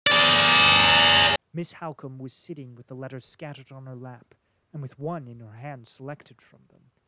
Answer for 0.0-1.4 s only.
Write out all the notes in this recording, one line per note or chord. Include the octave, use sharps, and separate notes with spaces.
G#4 D5